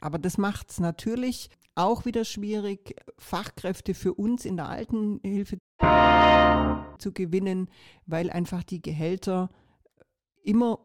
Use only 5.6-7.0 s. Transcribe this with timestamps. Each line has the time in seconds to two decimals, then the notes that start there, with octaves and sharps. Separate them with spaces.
5.82 D2 C3 F4 D#5 A#5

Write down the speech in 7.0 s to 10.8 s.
zu gewinnen, weil einfach die Gehälter immer